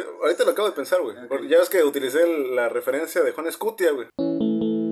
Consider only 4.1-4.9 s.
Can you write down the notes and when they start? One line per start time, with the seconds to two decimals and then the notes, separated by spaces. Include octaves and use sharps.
4.19 E3 C#4
4.40 E3 A3
4.61 A3